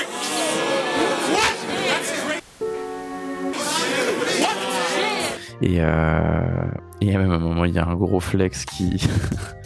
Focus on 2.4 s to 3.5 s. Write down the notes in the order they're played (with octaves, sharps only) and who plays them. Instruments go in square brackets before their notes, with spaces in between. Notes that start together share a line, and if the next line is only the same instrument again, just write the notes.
[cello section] F#3 C#4 F#4 [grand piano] A4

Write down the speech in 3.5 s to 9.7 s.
What? Et, euh, et à même un moment, il y a un gros flex qui,